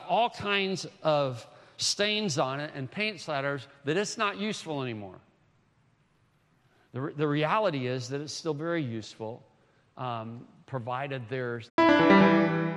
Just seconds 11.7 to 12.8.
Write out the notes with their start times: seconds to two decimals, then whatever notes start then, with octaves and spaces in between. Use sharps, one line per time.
11.78 E4
11.89 D4
11.99 E3
12.10 G3
12.20 E3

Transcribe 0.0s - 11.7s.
all kinds of stains on it and paint splatters, that it's not useful anymore. The, the reality is that it's still very useful, um, provided there's,